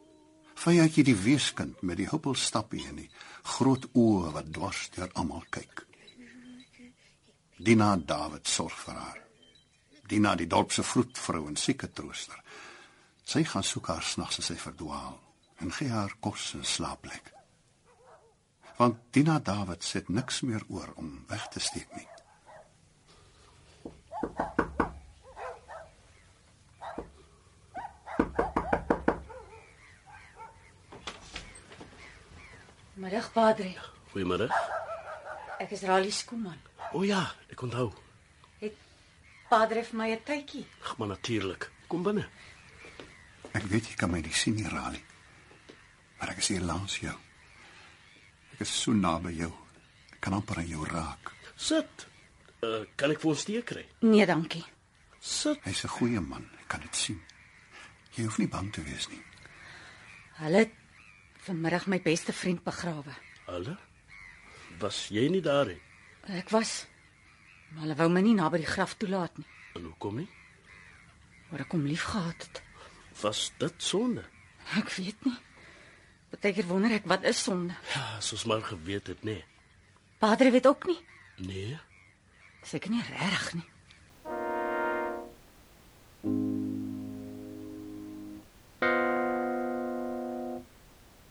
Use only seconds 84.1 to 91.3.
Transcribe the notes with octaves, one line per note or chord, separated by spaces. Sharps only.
A#3 B3 C#4 D#4 F4
G#2 C4
B3 F4 C5 D#5 F5 F#5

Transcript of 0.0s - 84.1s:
Vyetjie die weeskind met die huppelstappie en die groot oë wat dwars deur almal kyk. Dina David sorg vir haar. Dina die dorp se vroedvrou en sieke trooster. Sy gaan soek haar snags as sy verdwaal en gee haar kos en slaapplek. Want Dina David sit niks meer oor om weg te steek nie. Middag, Padre. Goeiemôre. Ek is Rally Skooman. O ja, ek onthou. Het Padre vir my 'n tydjie? Ag, maar natuurlik. Kom binne. Ek weet jy kan my nie sien nie, Rali. Maar ek is hier langs jou. Ek is so naby jou. Ek kan amper aan jou raak. Sit. Uh, kan ek vir ons tee kry? Nee, dankie. Sit. Hy's 'n goeie man, ek kan dit sien. Jy hoef nie bang te wees nie. Hulle het vanmiddag my beste vriend begrawe. Hulle? Was jy nie daar nie? Ek was maar hulle wou my nie naby die graf toelaat nie. En hoekom nie? Maar ek hom liefgehad het. Was dit sonde? Ek weet nie. Partykeer wonder ek wat is sonde. Ja, soos maar geweet het, nee. Padre weet ook nie. Nee, Seker nie regtig nie.